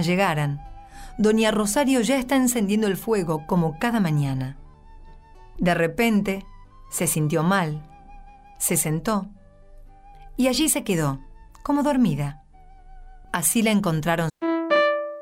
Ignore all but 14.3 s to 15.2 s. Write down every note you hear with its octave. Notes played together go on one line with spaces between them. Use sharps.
E4
D5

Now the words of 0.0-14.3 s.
llegaran, doña Rosario ya está encendiendo el fuego como cada mañana. De repente, se sintió mal, se sentó y allí se quedó, como dormida. Así la encontraron